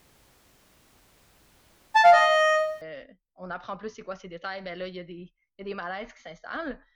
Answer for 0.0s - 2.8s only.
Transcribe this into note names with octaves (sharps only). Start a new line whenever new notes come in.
A5
F5
D#5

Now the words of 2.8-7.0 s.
on apprend plus c'est quoi ces détails, ben là, il y a des, y a des malaises qui s'installent.